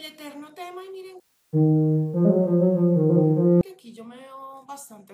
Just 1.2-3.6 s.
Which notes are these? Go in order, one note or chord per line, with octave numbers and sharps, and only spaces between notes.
D#3
F3
G#3
F#3
F3
F#3
F3
D#3
F3
D#3
F3